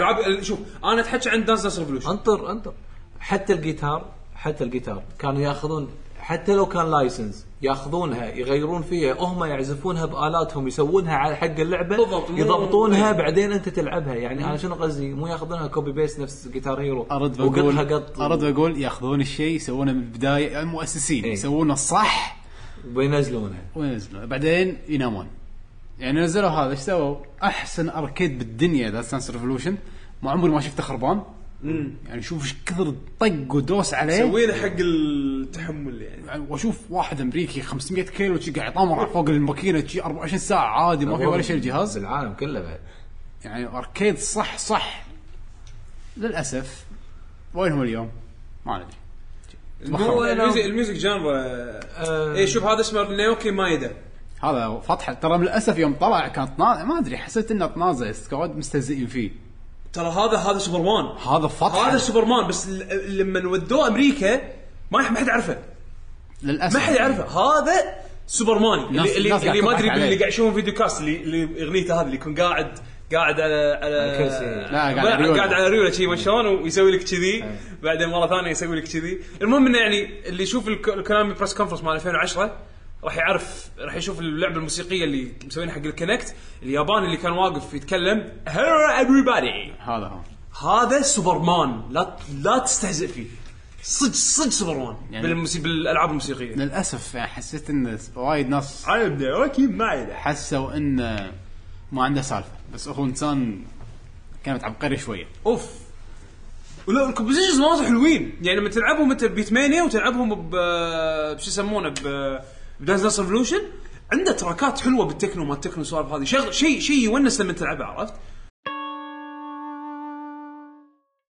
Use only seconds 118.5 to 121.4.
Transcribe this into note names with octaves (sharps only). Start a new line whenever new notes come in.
D4 C#5